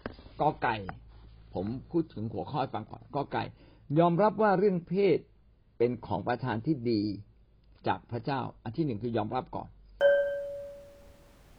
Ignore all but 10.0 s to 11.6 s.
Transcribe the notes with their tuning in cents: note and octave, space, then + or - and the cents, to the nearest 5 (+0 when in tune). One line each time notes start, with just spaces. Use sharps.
C#5 +40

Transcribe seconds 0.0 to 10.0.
กอไก่ผมพูดถึงหัวข้อฟังก่อนกอไก่ยอมรับว่าเรื่องเพศเป็นของประธานที่ดีจากพระเจ้า อันที่หนึ่งคือยอมรับก่อน